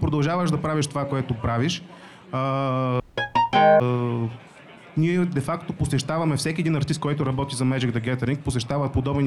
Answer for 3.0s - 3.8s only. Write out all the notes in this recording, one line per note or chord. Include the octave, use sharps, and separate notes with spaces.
G#5
A#5
D#3 G#3 G5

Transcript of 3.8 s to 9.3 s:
Ние де-факто посещаваме всеки един артист, който работи за Magic the Gathering, посещава подобен